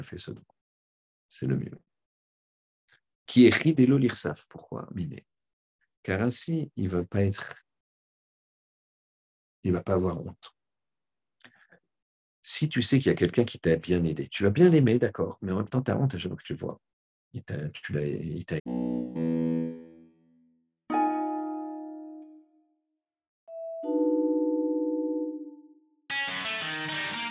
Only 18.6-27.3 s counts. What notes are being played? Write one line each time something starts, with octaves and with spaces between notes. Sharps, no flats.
B1
E2
D#4 F4 G#5
E5
D4 D#4 F#4 B4 A5
C#4
F#2
A3
D#3
G3 D#4
A#3 A#4